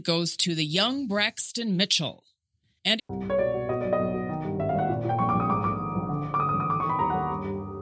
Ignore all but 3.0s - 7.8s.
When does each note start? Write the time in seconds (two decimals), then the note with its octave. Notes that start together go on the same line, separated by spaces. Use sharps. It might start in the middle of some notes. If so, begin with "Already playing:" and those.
3.09 C2
3.23 C2
3.30 C#5
3.39 B2 D5
3.54 B2
3.69 B2 D#5
3.81 B1 D5
3.93 D#5
3.99 B1
4.14 B2
4.29 D#3
4.44 G2
4.59 G#1 E5
4.69 F5
4.75 G#1 F#5
4.89 A#2
5.04 A#2 G5
5.19 A#1 C#6
5.29 D6
5.34 A#1
5.40 D#6
5.49 G#2 D6
5.64 A#1 D6
5.80 D#3
5.95 A#1
6.09 D3
6.25 D3
6.34 D6
6.39 D3 D#6
6.49 D#6
6.54 A1
6.60 D#6
6.69 D#3 D6
6.80 C#6
6.84 D#3
6.89 B5
6.99 D#2 A#5
7.10 F#5
7.14 D#2
7.30 G2
7.44 G2